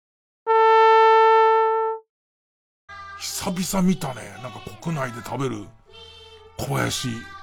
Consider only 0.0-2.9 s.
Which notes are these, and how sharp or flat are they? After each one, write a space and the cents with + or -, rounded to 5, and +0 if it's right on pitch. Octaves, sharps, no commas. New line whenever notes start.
A4 +20